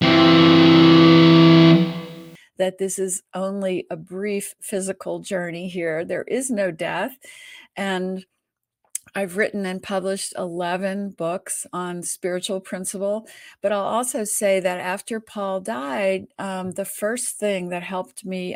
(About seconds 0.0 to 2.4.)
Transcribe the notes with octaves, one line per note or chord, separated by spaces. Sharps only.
E3 C4